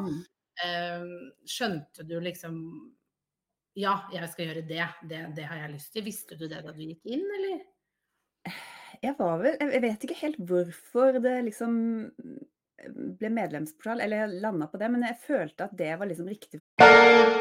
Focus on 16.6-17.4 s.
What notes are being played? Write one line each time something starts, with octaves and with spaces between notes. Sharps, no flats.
A#3 A4 A#4 D5 F#5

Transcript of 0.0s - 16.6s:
Mm. Eh, skjønte du liksom Ja, jeg skal gjøre det. det. Det har jeg lyst til. Visste du det da du gikk inn, eller? Jeg var vel Jeg vet ikke helt hvorfor det liksom ble medlemsportal, eller jeg landa på det, men jeg følte at det var liksom riktig